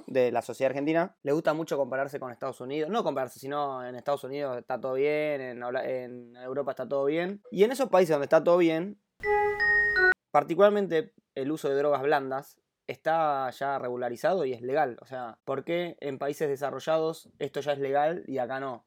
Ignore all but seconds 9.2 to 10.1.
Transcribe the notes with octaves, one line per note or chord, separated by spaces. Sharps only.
G#4 B6
A#6
F#4 F#6